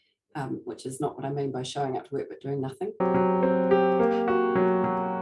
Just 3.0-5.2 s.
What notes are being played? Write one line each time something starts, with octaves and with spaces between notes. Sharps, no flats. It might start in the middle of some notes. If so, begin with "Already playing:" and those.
Already playing: F#3 C4 G4
F#3
C4
G4
A#3
F#4
F#3
F#3